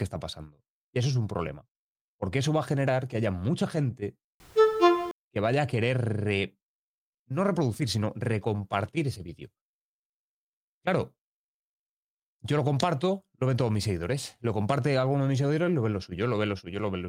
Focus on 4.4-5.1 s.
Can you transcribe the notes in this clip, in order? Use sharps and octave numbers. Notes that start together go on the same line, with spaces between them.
A4
F4